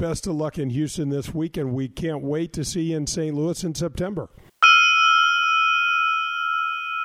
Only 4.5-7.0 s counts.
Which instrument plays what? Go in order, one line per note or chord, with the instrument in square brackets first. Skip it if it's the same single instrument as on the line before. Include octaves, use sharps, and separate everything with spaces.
[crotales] E6 F6 D#7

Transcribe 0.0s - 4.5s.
Best of luck in Houston this week, and we can't wait to see you in St. Louis in September.